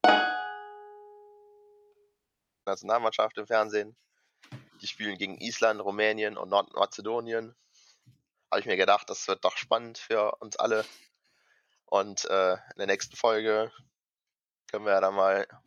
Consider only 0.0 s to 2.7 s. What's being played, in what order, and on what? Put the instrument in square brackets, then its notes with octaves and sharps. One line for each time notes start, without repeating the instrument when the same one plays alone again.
[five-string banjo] G#4 F#5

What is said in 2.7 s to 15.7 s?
Nationalmannschaft im Fernsehen. Die spielen gegen Island, Rumänien und Nordmazedonien. Habe ich mir gedacht, das wird doch spannend für uns alle. Und äh, in der nächsten Folge können wir ja dann mal